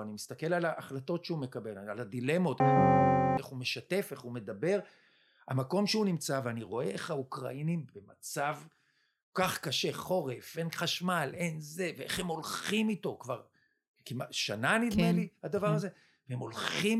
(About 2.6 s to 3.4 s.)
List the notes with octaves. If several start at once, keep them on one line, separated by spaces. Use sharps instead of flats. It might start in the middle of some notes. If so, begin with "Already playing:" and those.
Already playing: C#3 C4
F#2
F#2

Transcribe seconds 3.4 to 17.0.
איך הוא משתף, איך הוא מדבר, המקום שהוא נמצא, ואני רואה איך האוקראינים במצב כך קשה, חורף, אין חשמל, אין זה, ואיך הם הולכים איתו כבר. כמעט שנה נדמה כן, לי הדבר כן. הזה, והם הולכים